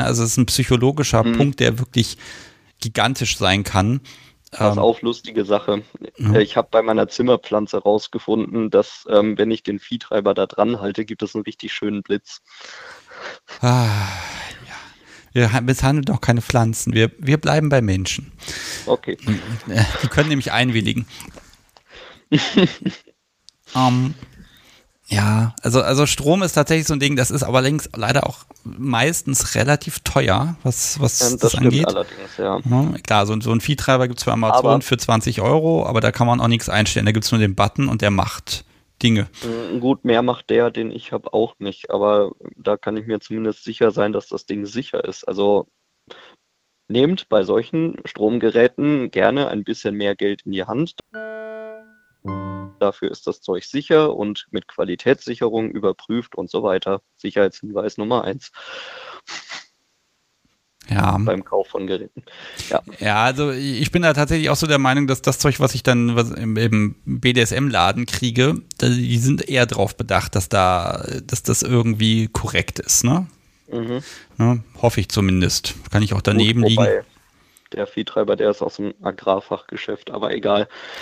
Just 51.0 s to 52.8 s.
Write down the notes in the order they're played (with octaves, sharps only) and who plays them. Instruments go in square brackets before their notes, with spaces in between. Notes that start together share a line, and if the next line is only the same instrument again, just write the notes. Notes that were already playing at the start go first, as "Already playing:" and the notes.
[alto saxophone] A3 [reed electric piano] F#6
[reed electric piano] G2 F#3 C6 [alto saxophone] D4